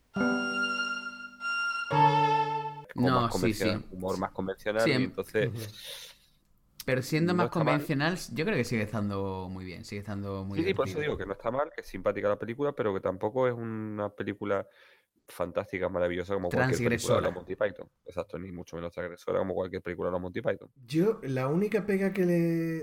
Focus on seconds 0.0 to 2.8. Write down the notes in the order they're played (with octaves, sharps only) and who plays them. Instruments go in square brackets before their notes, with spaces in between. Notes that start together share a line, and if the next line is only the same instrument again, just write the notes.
[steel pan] G3 B3 [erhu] F6
[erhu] F6
[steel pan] D3 A#4 C#5 [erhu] A4